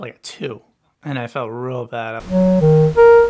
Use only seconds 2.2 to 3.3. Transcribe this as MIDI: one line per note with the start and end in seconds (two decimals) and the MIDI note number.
2.28 2.56 54
2.61 2.87 51
2.97 3.25 70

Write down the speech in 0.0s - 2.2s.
like at 2 and I felt real bad. I